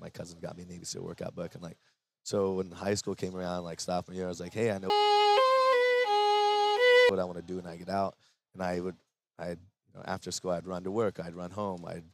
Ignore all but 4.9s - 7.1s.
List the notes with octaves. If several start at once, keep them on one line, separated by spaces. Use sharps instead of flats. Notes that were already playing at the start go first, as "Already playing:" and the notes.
Already playing: G#4
C5
B4
G#4
B4